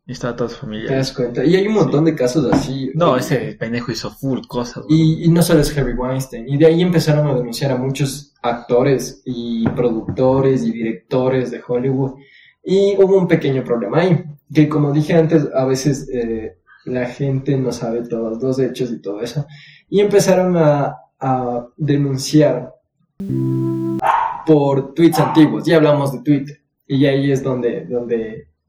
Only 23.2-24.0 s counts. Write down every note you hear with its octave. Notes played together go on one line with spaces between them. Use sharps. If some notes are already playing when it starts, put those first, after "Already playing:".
Already playing: G3
C3 E4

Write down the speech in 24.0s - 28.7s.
por tweets antiguos. Ya hablamos de Twitter. Y ahí es donde, donde